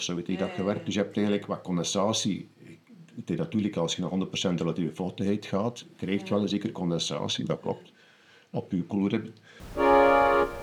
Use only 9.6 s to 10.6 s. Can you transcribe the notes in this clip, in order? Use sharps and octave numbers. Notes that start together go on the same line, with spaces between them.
C#4 F4 G#4 A#4 C#5 D5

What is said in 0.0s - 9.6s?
zo weet je, dat gewerkt. Dus je hebt eigenlijk wat condensatie. Het is natuurlijk als je naar 100% relatieve vochtigheid gaat, krijg je wel een zekere condensatie, dat klopt, op je koelrib.